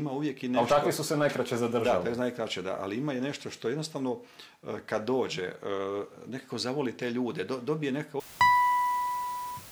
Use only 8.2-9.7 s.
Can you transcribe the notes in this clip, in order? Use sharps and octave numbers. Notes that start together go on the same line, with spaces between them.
B5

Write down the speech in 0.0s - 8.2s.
ima uvijek i nešto... Ali takvi su se najkraće zadržali. Da, najkraće, da. Ali ima i nešto što jednostavno e, kad dođe, e, nekako zavoli te ljude, dobije nekakav